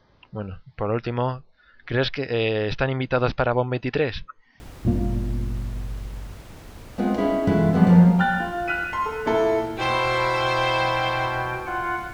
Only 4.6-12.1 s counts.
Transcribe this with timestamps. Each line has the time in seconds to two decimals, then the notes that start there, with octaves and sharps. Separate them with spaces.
4.85 G1 F#2 A#2 A#3
6.98 G#3 B3 C4 F4
7.18 C#4 D#4 E4 G#4
7.47 B2 E3 G#3 A3 E4 F4
7.73 F3 G3 G#3 B3 C4
7.87 F3 F#3 G#3 A#3
8.19 G5 F6 F#6 A6
8.40 F4
8.68 F6 F#6 B6 D#7
8.93 C6
9.06 A4
9.26 A#2 E4 A4
9.78 B2 E4 C5 G5
11.67 F4 F#5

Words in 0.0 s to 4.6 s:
Bueno, por último, ¿crees que eh, están invitados para Bond 23?